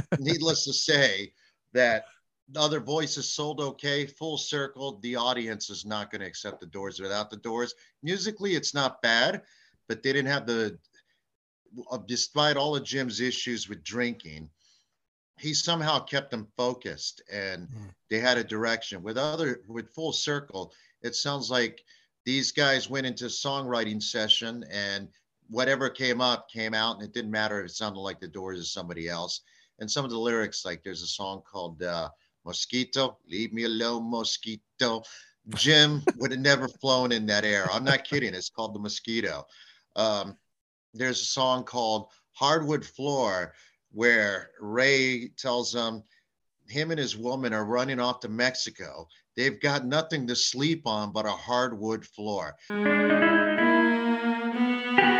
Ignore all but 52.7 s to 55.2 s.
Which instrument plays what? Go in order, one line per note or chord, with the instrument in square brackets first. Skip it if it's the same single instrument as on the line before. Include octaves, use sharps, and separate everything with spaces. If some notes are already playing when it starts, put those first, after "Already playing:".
Already playing: [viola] G#3
[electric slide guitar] D4
D#4
E4
D#4
[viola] A#3 [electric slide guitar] E4
[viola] B3
[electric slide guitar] G4
F#4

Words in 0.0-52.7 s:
needless to say, that other voices sold okay, full circle. The audience is not going to accept the doors without the doors. Musically, it's not bad, but they didn't have the, uh, despite all of Jim's issues with drinking, he somehow kept them focused and Mm. they had a direction. With other, with full circle, it sounds like these guys went into songwriting session and whatever came up came out and it didn't matter if it sounded like the doors or somebody else and some of the lyrics like there's a song called uh, mosquito leave me alone mosquito. Jim would have never flown in that air. I'm not kidding. It's called the mosquito. Um, there's a song called hardwood floor where ray tells them him and his woman are running off to mexico. They've got nothing to sleep on but a hardwood floor.